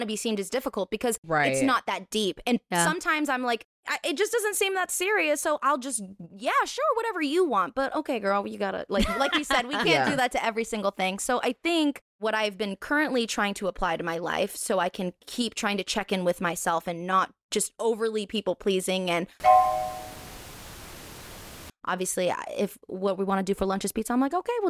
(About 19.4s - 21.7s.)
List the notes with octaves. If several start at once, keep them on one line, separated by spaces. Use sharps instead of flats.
D#5 F#5 G5 C6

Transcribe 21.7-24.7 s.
obviously if what we want to do for lunch is pizza i'm like okay we'll